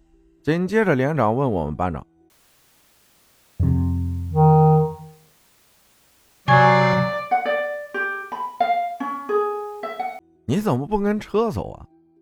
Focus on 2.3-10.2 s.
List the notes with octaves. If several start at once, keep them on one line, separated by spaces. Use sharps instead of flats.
F2 C3
D#3
C3 F#3 D5 G#5 C#6 G#6
F#5
D5
G4
B5
F5
C#4
G#4
E5
F#5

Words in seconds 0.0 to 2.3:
紧接着，连长问我们班长。